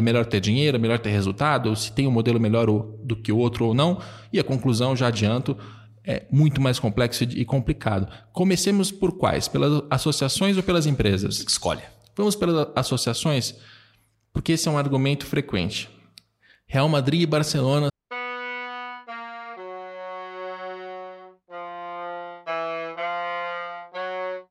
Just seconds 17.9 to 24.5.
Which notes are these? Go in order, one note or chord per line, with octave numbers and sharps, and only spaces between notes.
B3
A#3
F#3
F3
E3
F3
F#3